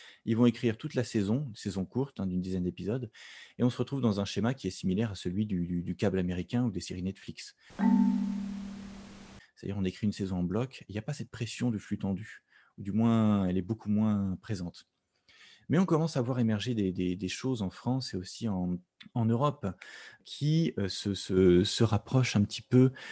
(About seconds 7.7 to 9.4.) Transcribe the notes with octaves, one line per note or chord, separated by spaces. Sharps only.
G3 A#3 B3